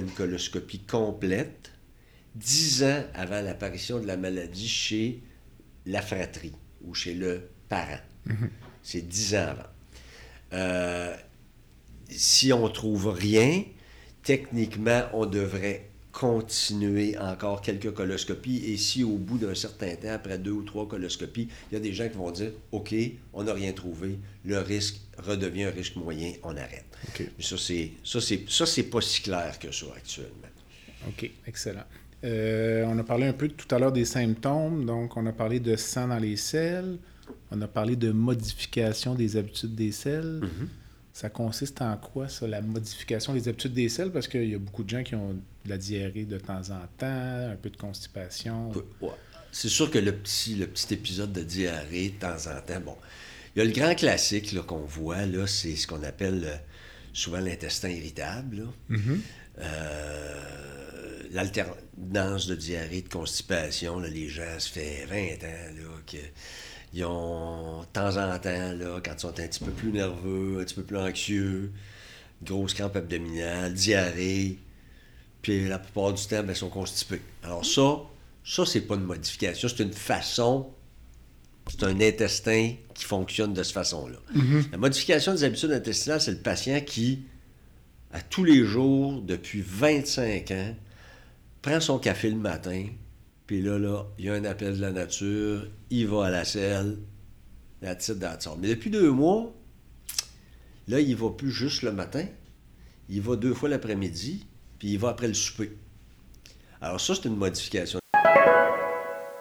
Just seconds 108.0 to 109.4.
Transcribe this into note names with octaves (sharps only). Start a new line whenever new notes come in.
G#5
E5
C#5
B4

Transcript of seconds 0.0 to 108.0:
une coloscopie complète 10 ans avant l'apparition de la maladie chez la fratrie ou chez le parent. C'est 10 ans avant. Euh, si on trouve rien, techniquement, on devrait continuer encore quelques coloscopies. Et si au bout d'un certain temps, après deux ou trois coloscopies, il y a des gens qui vont dire OK, on n'a rien trouvé, le risque redevient un risque moyen, on arrête. Mais ça, c'est, ça, c'est, ça, c'est pas si clair que ça actuellement. OK, excellent. Euh, on a parlé un peu tout à l'heure des symptômes. Donc, on a parlé de sang dans les selles. On a parlé de modification des habitudes des selles. Ça consiste en quoi, ça, la modification des habitudes des selles? Parce qu'il y a beaucoup de gens qui ont de la diarrhée de temps en temps, un peu de constipation. Ouais. C'est sûr que le petit, le petit épisode de diarrhée, de temps en temps, bon. Il y a le grand classique qu'on voit, là, c'est ce qu'on appelle euh, souvent l'intestin irritable. Mhm. Euh, L'alternance de diarrhée, de constipation, là, les gens, ça fait 20 ans là, qu'ils ont, de temps en temps, là, quand ils sont un petit peu plus nerveux, un petit peu plus anxieux, grosse crampe abdominale, diarrhée, puis la plupart du temps, ben, ils sont constipés. Alors ça, ça, c'est pas une modification, c'est une façon, c'est un intestin qui fonctionne de cette façon-là. La modification des habitudes intestinales, c'est le patient qui, à tous les jours, depuis 25 ans, prend son café le matin, puis là, là, il y a un appel de la nature, il va à la selle, la titre dans Mais depuis deux mois, là, il va plus juste le matin, il va deux fois l'après-midi, puis il va après le souper. Alors ça, c'est une modification